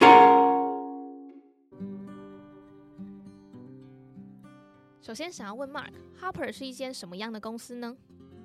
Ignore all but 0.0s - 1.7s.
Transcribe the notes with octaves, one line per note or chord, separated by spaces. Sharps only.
C#4 F4 G#4 A#4 C#5 F#5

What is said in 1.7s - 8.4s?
首先，想要问 Mark，Hopper 是一间什么样的公司呢